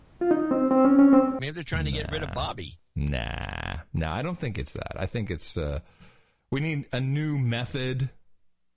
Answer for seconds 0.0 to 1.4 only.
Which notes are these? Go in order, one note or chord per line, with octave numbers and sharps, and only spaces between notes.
F4
D#4
C4
C4
C#4
C#4
C4